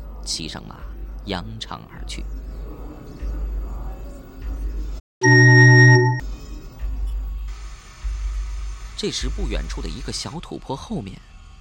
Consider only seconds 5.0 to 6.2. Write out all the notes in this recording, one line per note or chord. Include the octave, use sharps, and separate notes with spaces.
B2 D4 A#6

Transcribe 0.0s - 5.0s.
骑上马，扬长而去。